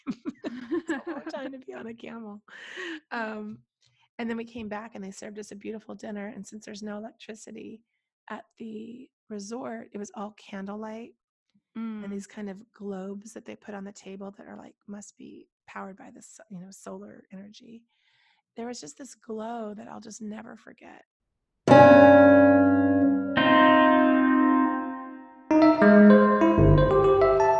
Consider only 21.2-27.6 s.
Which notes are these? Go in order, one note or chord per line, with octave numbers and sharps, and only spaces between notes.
G2 C#4
C4 D#4 F4
D#4
E5
G#3
C5
E4
G1
C5
G4
G4
E5
A5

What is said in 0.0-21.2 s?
it's a long time to be on a camel. Um, and then we came back, and they served us a beautiful dinner. And since there's no electricity at the resort, it was all candlelight Mm. and these kind of globes that they put on the table that are like must be powered by this you know solar energy there was just this glow that i'll just never forget